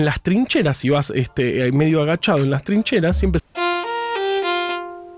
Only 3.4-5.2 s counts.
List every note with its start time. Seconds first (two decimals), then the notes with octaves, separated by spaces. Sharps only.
3.57 F4
3.85 A#4
4.15 G4
4.44 F4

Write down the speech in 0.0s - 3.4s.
las trincheras, si vas este, medio agachado en las trincheras, siempre